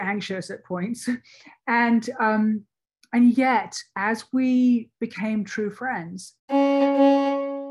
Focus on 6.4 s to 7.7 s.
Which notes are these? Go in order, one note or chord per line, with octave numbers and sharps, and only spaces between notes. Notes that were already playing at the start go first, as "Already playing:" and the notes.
C#4
C#4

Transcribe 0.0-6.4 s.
anxious at points, and um, and yet as we became true friends,